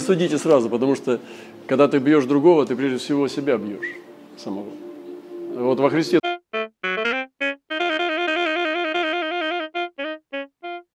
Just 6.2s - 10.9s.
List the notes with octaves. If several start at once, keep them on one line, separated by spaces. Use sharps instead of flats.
F4
A3
F#3
A3
A#3
C4
C#4
D#4
F4
D#4
F4
D#4
F4
D#4
F4
D#4
F4
D#4
F4
D#4
F4
D#4
F4
D#4
F4
D#4
F4
D#4
F4
C#4
D#4
C#4
F4